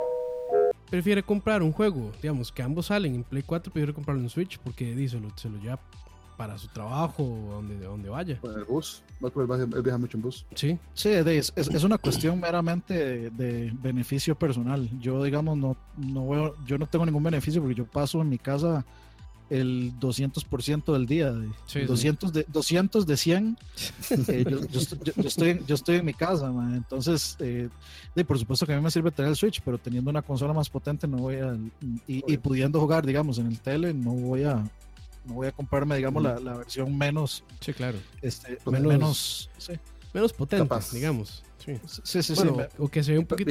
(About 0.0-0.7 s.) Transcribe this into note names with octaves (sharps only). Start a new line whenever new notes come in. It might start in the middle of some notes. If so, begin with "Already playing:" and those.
Already playing: B4 D#5 A#5
G#4 B4 F5